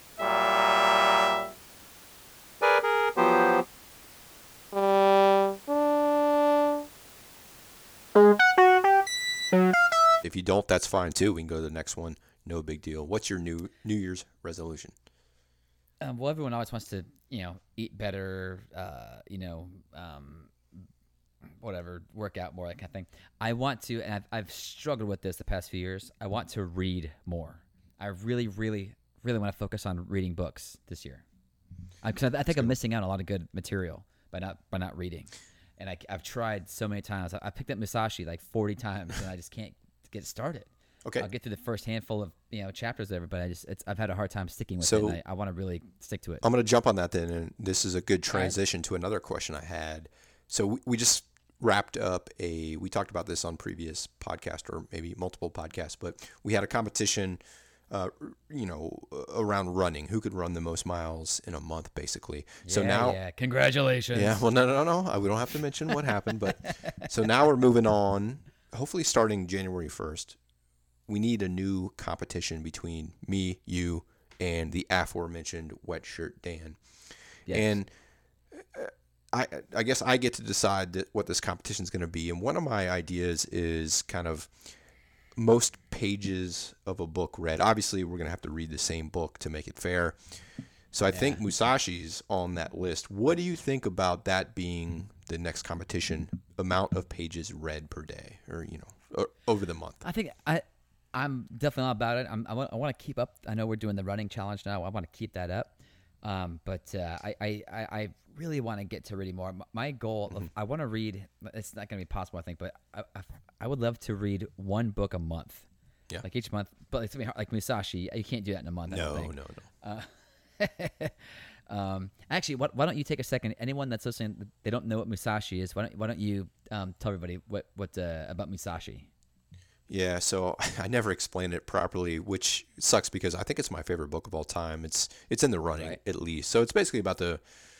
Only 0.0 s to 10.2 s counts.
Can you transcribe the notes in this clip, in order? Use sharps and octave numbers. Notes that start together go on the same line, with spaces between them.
A#2 F#3 G3 E5
G#4 A#4 B4 D5 G#5
G#4 A#4
F3 F#3 B3 G4 C5
G3
D4
G#3
F#5
F#4
G4
B6
F#3
F5
E5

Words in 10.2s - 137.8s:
If you don't, that's fine too. We can go to the next one. No big deal. What's your new New Year's resolution? Um, well, everyone always wants to, you know, eat better, uh, you know, um, whatever, work out more, that kind of thing. I want to, and I've, I've struggled with this the past few years. I want to read more. I really, really, really want to focus on reading books this year. Because I, I think I'm missing out on a lot of good material by not by not reading. And I, have tried so many times. I, I picked up Musashi like 40 times, and I just can't get started. Okay. I'll get through the first handful of you know chapters there, but I just it's, I've had a hard time sticking with So- it. And I, I want to really stick to it. I'm going to jump on that then, and this is a good transition to another question I had. So we, we just wrapped up a. We talked about this on previous podcast or maybe multiple podcasts, but we had a competition. Uh, you know, around running, who could run the most miles in a month, basically. so now, yeah, congratulations. Yeah, well, no, no, no, no. We don't have to mention what happened, but so now we're moving on. Hopefully, starting January first, we need a new competition between me, you, and the aforementioned wet shirt Dan. Yes. And uh, I, I guess I get to decide that what this competition is going to be. And one of my ideas is kind of most pages of a book read. Obviously, we're going to have to read the same book to make it fair. So I think Musashi's on that list. What do you think about that being the next competition amount of pages read per day, or you know, or over the month? I think I, I'm definitely not about it. I'm, I want, I want to keep up. I know we're doing the running challenge now. I want to keep that up. Um, but uh, I, I, I really want to get to reading more. My- goal, of, I want to read. It's not going to be possible, I think, but I, I, I would love to read one book a month. Yeah. Like each month, but it's hard- like Musashi, you can't do that in a month. No, no, no. Um, actually, what, why don't you take a second? Anyone that's listening, they don't know what Musashi is. Why don't Why don't you um, tell everybody what what uh, about Musashi? Yeah, so I never explained it properly, which sucks because I think it's my favorite book of all time. It's it's in the running Right. at least. So it's basically about the